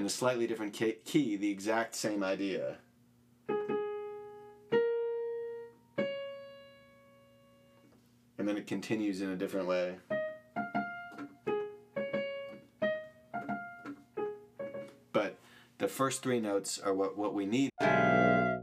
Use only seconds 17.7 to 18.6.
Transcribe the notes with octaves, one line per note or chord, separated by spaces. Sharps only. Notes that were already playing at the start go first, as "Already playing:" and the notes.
B1 D3 G3 G#3 E5 F5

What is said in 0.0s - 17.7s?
a slightly different key the exact same idea. And then it continues in a different way the first three notes are what, what we need